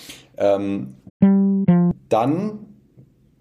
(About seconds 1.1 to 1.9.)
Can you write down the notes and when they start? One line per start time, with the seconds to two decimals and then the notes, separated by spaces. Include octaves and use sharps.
1.22 G3
1.68 F3